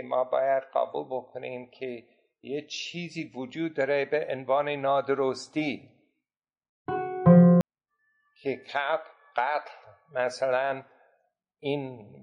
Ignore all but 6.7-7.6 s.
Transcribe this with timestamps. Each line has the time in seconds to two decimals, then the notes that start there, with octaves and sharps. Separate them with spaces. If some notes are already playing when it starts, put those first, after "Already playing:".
6.88 F#4
7.26 F3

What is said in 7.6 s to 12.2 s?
که قتل قتل مثلا این